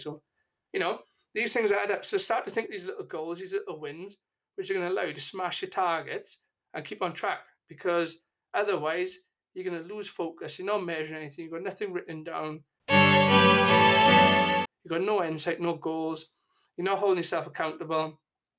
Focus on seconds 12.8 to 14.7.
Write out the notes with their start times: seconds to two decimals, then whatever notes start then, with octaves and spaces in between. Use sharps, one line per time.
12.89 G2 D3 G3 D4 A4 C#5
13.27 G2 F#3 A3 C#4 G4 B4
13.66 A2 E3 G3 A4 C#5
14.05 F#2 E3 G3 B3 D4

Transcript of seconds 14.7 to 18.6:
You've got no insight, no goals. You're not holding yourself accountable.